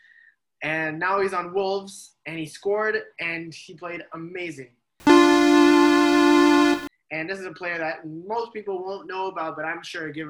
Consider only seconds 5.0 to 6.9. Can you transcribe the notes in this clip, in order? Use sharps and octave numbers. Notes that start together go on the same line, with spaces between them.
D4 F4